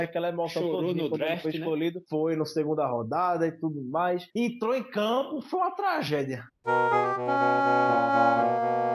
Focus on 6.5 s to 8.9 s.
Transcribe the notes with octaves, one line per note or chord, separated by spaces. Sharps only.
B2 A#4
B2 G#4
G4
B2
C#4
B2
B2
A#2
A#2
B2 A#3
B2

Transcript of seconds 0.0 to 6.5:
aquela emoção Chorou no draft, foi né? escolhido, foi na segunda rodada e tudo mais. Entrou em campo, foi uma tragédia.